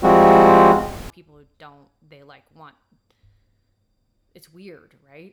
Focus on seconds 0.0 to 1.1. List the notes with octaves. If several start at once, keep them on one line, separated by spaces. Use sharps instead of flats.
F3 G3 G#3 C4 F#4